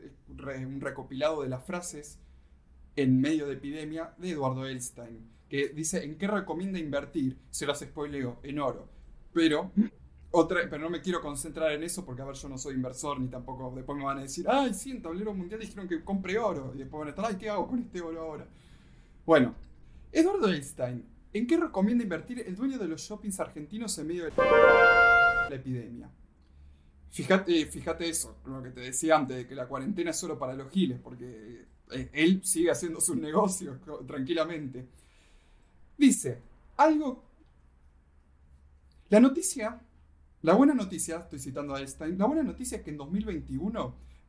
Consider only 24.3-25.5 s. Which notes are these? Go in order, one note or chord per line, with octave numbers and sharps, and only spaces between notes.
C5 D5
A#4
C5 F5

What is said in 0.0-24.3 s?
un recopilado de las frases en medio de epidemia de Eduardo Elstein, que dice en qué recomienda invertir, se las spoileo, en oro. Pero, otra, pero no me quiero concentrar en eso porque, a ver, yo no soy inversor ni tampoco, después me van a decir, ay, sí, en tablero mundial dijeron que compre oro, y después van a estar, ay, ¿qué hago con este oro ahora? Bueno, Eduardo Elstein, ¿en qué recomienda invertir el dueño de los shoppings argentinos en medio de